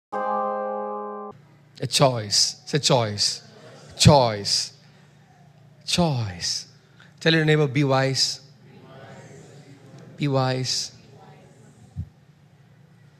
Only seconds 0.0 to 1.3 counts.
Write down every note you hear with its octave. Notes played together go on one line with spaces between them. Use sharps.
G#3 G4 C5 D5